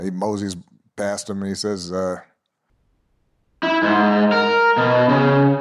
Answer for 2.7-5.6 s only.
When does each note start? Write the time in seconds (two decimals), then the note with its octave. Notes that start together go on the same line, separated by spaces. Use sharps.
3.63 E4
3.83 G#2
4.32 A#4
4.77 B2
5.09 C#3